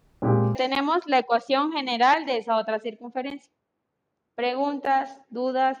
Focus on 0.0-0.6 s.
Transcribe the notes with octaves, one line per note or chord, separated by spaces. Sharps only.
A#2 G#3 C4 G4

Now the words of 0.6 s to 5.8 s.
tenemos la ecuación general de esa otra circunferencia. Preguntas, dudas,